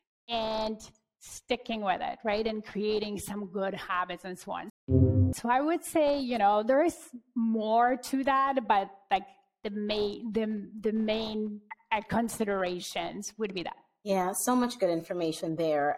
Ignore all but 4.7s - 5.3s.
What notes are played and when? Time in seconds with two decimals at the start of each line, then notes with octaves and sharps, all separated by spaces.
4.89 F#2 C3
5.01 G#2